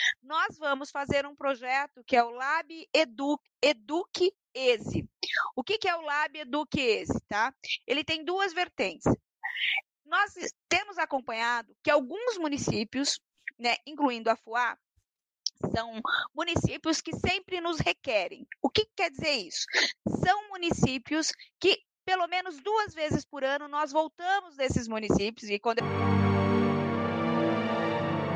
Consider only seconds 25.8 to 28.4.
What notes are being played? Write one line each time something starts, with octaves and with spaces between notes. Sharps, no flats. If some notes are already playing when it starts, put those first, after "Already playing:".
Already playing: G2 D3 G3 A#3 C#6
A2 E3 A#3 D5
A#5
A5
G2 D3 F3 A3 C#6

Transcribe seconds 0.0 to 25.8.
nós vamos fazer um projeto que é o Lab Eduque, Eduque ESE. O que, que é o Lab Eduque ESE? Tá? Ele tem duas vertentes. Nós temos acompanhado que alguns municípios, né, incluindo a FUA, são municípios que sempre nos requerem. O que quer dizer isso? São municípios que pelo menos duas vezes por ano nós voltamos desses municípios, e quando